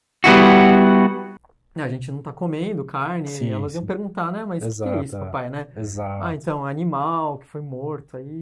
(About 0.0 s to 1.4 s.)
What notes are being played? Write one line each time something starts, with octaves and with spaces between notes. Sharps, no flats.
G3 B3 E4 F#4